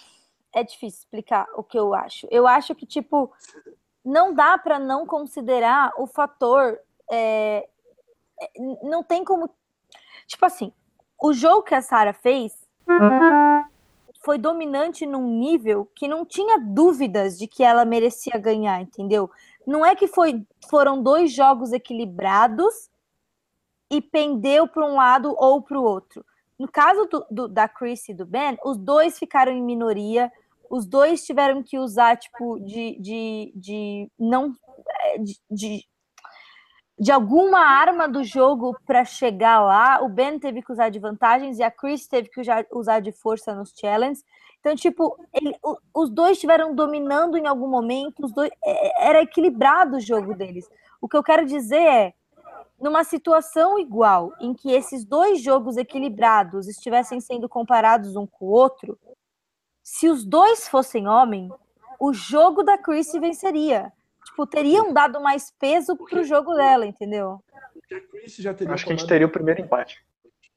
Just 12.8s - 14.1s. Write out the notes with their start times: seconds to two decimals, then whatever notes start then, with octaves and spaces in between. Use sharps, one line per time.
12.89 F4
13.00 G#3
13.10 C4
13.20 E4
13.31 D4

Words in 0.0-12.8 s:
é difícil explicar o que eu acho. Eu acho que, tipo, não dá para não considerar o fator. É, é, não tem como. Tipo assim, o jogo que a Sara fez